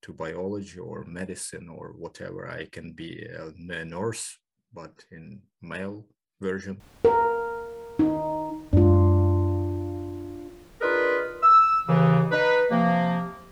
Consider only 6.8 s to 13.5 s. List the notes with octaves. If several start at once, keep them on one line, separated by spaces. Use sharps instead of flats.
A#4
D#4
F#2 G#3 D4 F4
D4 D#4 F4 G#4 A#4 B4
E6
D#2 C#3 E3
D#4 B4
C3 F3 A#3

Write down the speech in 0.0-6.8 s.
to biology or medicine or whatever. I can be a, a nurse, but in male version